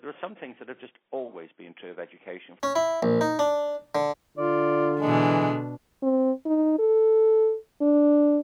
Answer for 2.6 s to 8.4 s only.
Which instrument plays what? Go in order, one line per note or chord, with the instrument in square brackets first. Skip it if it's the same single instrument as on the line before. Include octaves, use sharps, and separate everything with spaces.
[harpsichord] C#4
E4
A#1
D#4
D4
D3
[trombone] D3 [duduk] F4 [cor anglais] D5
[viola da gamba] B2 D4 [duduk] E3 [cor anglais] G#3
[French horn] C4
D#4
A4
D4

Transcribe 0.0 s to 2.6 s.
there are some things that have just always been true of education